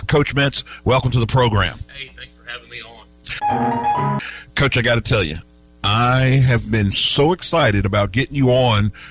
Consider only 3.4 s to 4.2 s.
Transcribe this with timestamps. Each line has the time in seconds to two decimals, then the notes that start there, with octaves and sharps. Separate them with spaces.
3.41 G#5
3.49 C#2 B2 A#3 G5
3.60 G#5
3.71 A#5
3.84 G#5
3.95 C#3 G#3 B5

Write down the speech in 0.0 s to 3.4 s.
Coach Metz, welcome to the program. Hey, thanks for having me on.